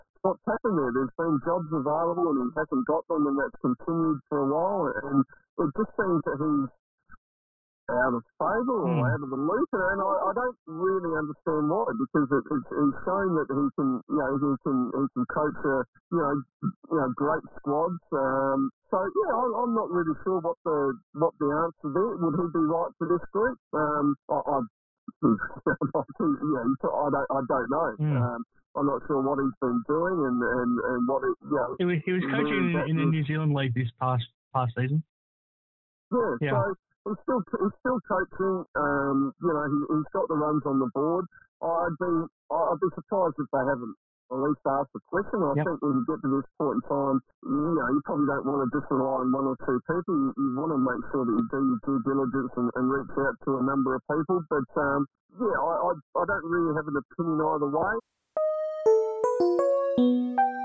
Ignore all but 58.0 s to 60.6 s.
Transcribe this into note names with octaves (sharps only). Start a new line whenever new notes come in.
D#5
A4
B4
F4
C#5
B3
G5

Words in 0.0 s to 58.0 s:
what's happened there. There's been jobs available and he hasn't got them, and that's continued for a while. And it just seems that he's out of favour or mm. out of the loop, and I, I don't really understand why because it, it's, it's shown that he can, you know, he can he can coach a, you know, you know, great squads. Um, so yeah, I, I'm not really sure what the what the answer there. Would he be right for this group? Um, I, I yeah, I don't, I don't know. Mm. Um, I'm not sure what he's been doing and, and, and what it, you know. He was, he was coaching in, in the New Zealand League this past past season. Yeah, yeah. so he's still he's still coaching. Um, you know, he, he's got the runs on the board. I'd be I'd be surprised if they haven't at least asked the question. I yep. think when you get to this point in time, you know, you probably don't want to just rely on one or two people. You, you want to make sure that you do your due diligence and, and reach out to a number of people. But um, yeah, I, I, I don't really have an opinion either way.